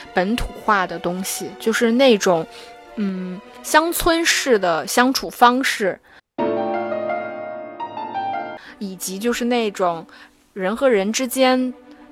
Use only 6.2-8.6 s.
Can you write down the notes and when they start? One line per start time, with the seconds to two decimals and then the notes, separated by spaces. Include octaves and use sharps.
6.38 A2 A3 D4 F4 A#5
6.57 G5
6.74 F5
6.91 D#5
7.09 F5
7.80 A#5
7.97 A5
8.14 G5
8.33 F5